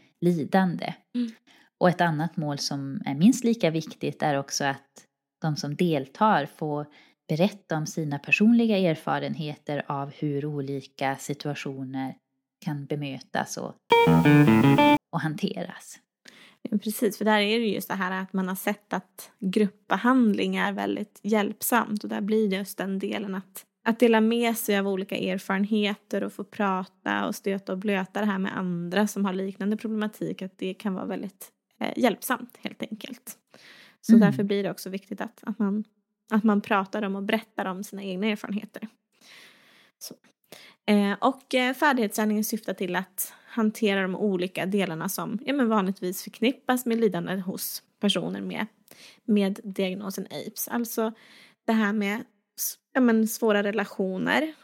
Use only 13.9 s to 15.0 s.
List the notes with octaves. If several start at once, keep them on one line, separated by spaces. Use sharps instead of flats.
A#4
E2
D3
A2
C#3
D4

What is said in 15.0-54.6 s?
och hanteras. Precis, för där är det just det här att man har sett att gruppbehandling är väldigt hjälpsamt och där blir det just den delen att, att dela med sig av olika erfarenheter och få prata och stöta och blöta det här med andra som har liknande problematik, att det kan vara väldigt hjälpsamt helt enkelt. Så mm. därför blir det också viktigt att, att, man, att man pratar om och berättar om sina egna erfarenheter. Så. Eh, och eh, färdighetsträningen syftar till att hantera de olika delarna som ja, men vanligtvis förknippas med lidande hos personer med, med diagnosen AIDS. Alltså det här med ja, men svåra relationer.